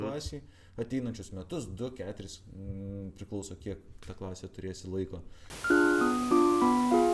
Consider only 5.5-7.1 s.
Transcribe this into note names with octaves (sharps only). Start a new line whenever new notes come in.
F6
D4 F4 G#4 F#6
B3 D#6
D4 F4 D6
B3 B5
F4 G#4 F5